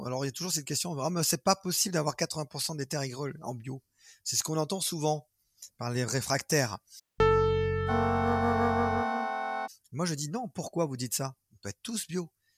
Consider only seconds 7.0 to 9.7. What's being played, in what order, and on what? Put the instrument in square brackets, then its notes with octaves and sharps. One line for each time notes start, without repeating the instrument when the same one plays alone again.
[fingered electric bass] F#1 [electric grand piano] A4
[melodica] A3 C4 F#5 [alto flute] A#3